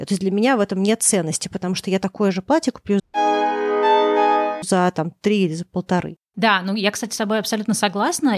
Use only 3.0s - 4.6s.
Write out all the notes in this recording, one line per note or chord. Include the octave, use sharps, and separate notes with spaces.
G#3 B3 D#4 G#4 G#5
A5
G#5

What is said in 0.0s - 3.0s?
То есть для меня в этом нет ценности, потому что я такое же платье куплю